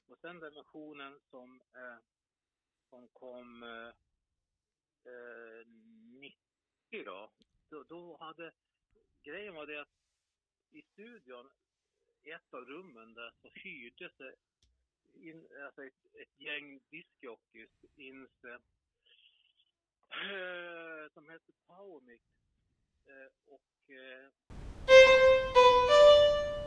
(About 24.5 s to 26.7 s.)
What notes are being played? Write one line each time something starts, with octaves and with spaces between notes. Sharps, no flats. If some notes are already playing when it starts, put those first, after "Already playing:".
C5
B4
D5